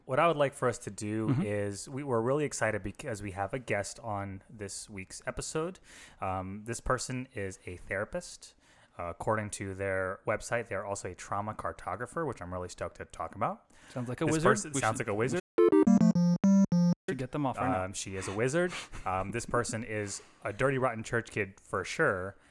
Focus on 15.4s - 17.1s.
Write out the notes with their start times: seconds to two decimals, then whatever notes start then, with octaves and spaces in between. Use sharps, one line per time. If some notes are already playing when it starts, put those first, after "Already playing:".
15.58 F4 A4
15.72 D#4 G4
15.87 G3 A#3
16.01 F3 A3
16.15 F3
16.44 G3
16.72 F3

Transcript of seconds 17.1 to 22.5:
should get them off right now. Um, she is a wizard. Um, this person is a dirty, rotten church kid for sure,